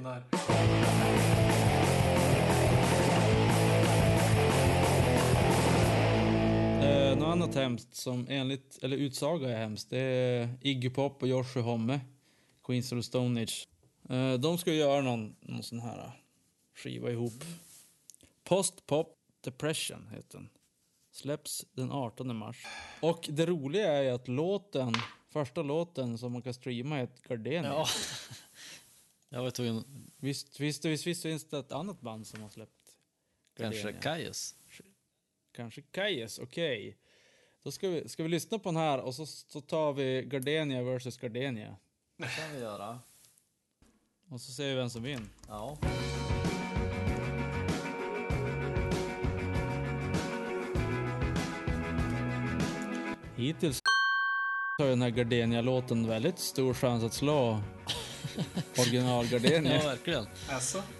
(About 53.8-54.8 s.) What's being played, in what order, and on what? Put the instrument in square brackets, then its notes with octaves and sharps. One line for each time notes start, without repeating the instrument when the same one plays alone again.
[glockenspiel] C#6 G6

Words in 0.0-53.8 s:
där. Eh, något annat hemskt som enligt, eller utsaga är hemskt, det är Iggy Pop och Joshua Homme, Queens of the Stone Age. Eh, de ska göra någon, någon sån här skiva ihop. Post Pop Depression heter den. Släpps den 18 mars. Och det roliga är ju att låten, första låten som man kan streama heter Gardenia. Ja. Jag var tvungen, Visst, visst, visst, visst finns det ett annat band som har släppt kanske Gardenia? Kajus. Kanske Kajes, okej. Då ska vi, ska vi lyssna på den här och så, så tar vi Gardenia versus Gardenia. Det kan vi göra. Och så ser vi vem som vinner. Ja. Hittills